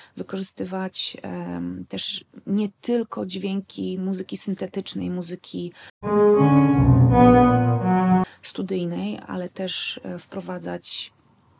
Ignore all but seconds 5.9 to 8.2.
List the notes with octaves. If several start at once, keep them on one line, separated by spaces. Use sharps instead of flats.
G#3
D3 C#4
F1 B1
A#1 B3
A#2
F#3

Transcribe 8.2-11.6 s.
studyjnej, ale też wprowadzać